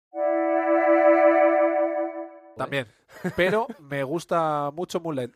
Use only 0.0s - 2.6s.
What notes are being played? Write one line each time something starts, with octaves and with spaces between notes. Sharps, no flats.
E4 D5 F#5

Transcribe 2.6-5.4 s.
¿eh? También. Pero me gusta mucho Moonlight.